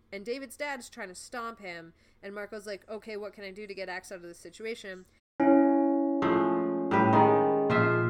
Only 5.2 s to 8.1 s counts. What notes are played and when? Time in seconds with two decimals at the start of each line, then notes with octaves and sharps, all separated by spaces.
5.40 C#4 E4
6.22 F3 G#3 A3
6.91 A2 G3 B4
7.13 D#3 G#3 G#4 D#5
7.70 A#2 F3 F4 E5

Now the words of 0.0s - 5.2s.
And David's dad is trying to stomp him, and Marco's like, okay, what can I do to get Ax out of this situation?